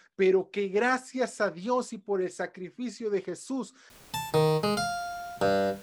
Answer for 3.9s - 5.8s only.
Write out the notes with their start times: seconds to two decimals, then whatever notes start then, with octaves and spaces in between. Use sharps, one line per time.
4.14 A5
4.34 D#3
4.63 G#3
4.77 F5
5.42 G2